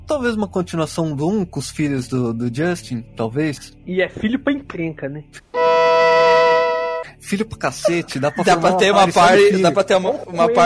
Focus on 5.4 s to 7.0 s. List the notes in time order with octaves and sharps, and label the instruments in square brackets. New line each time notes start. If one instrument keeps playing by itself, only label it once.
[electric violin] B4 E5